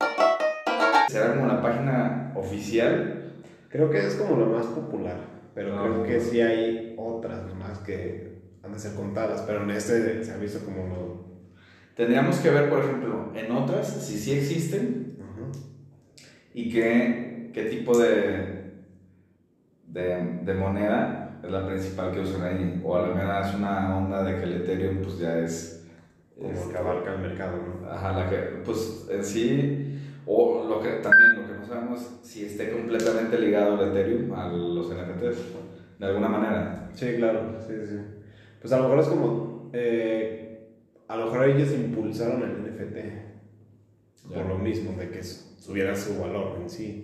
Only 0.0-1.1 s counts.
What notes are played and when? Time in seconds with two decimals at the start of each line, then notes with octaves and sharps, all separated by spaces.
0.01 A#4 D5
0.18 F#4 E5
0.40 D#5
0.67 A#3 C4 B4
0.80 E4 A#4 C#5
0.92 A4 A#4 G5 G#5 A#5